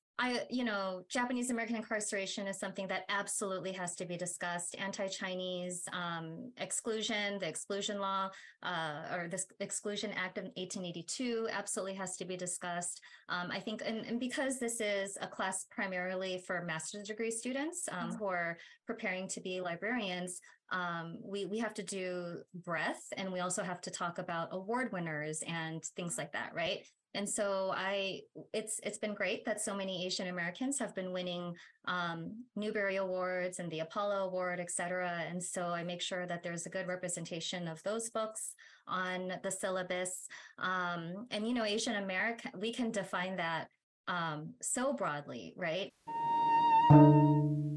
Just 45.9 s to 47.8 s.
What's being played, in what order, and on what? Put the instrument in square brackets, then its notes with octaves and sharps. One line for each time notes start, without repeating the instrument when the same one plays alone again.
[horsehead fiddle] A#5
[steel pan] D3 D#4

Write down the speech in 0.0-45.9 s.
I, you know, Japanese American incarceration is something that absolutely has to be discussed. Anti-Chinese um, exclusion, the exclusion law, uh, or the Exclusion Act of 1882 absolutely has to be discussed. Um, I think, and, and, because this is a class primarily for master's degree students um, mm-hmm. who are preparing to be librarians, um, we we have to do breadth, and we also have to talk about award winners and things like that, right? And so I, it's it's been great that so many Asian Americans have been winning um, Newbery Awards and the APALA Award, et cetera. And so I make sure that there's a good representation of those books on the syllabus. Um, and you know, Asian American, we can define that um, so broadly, right?